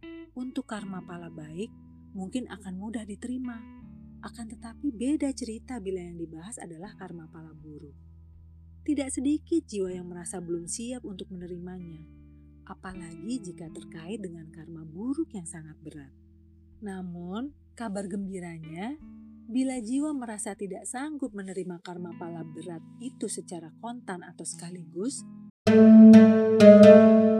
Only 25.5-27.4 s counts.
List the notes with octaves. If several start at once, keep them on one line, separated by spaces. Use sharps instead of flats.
A3
A3
G#3
A3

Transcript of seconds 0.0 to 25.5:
Untuk karma pala baik, mungkin akan mudah diterima. Akan tetapi beda cerita bila yang dibahas adalah karma pala buruk. Tidak sedikit jiwa yang merasa belum siap untuk menerimanya apalagi jika terkait dengan karma buruk yang sangat berat. Namun, kabar gembiranya, bila jiwa merasa tidak sanggup menerima karma pala berat itu secara kontan atau sekaligus,